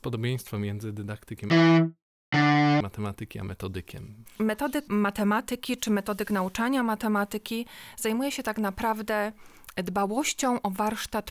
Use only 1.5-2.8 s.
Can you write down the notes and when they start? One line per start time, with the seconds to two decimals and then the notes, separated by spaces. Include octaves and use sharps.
1.51 E3
2.34 D3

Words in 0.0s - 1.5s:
podobieństwo między dydaktykiem